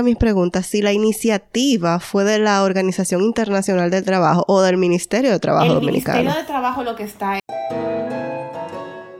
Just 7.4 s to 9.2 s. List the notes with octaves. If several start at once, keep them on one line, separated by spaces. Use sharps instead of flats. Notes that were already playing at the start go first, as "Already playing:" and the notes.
E5 G5
A2 D#3 B3 E4 G#4 A#4
C#3 E4 C5 G#5 A5
F#2 E3 E5 A#5
F#4 C#5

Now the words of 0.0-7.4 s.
mis preguntas, si la iniciativa fue de la Organización Internacional del Trabajo o del Ministerio de Trabajo Dominicano. El Ministerio de Trabajo lo que está